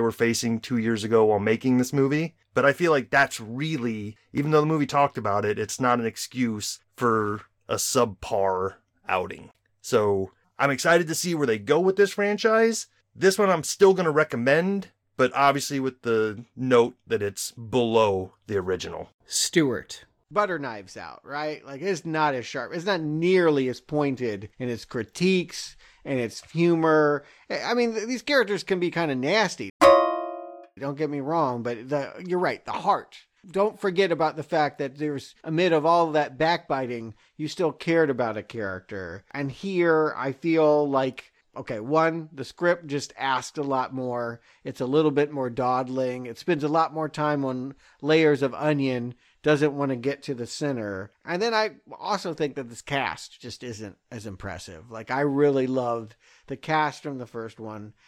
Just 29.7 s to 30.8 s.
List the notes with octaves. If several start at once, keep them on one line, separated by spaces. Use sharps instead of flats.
E4 F4 C#5 D#5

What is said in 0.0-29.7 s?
were facing two years ago while making this movie. But I feel like that's really, even though the movie talked about it, it's not an excuse for a subpar outing. So I'm excited to see where they go with this franchise. This one I'm still going to recommend, but obviously with the note that it's below the original. Stuart, butter knives out, right? Like it's not as sharp. It's not nearly as pointed in its critiques and its humor. I mean, these characters can be kind of nasty.